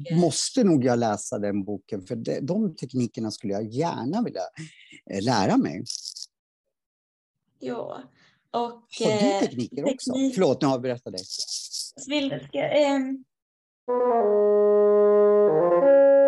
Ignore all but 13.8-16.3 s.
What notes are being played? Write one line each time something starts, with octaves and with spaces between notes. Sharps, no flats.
B3
B3
A#3
G#3
D#3
F3
F3
C#4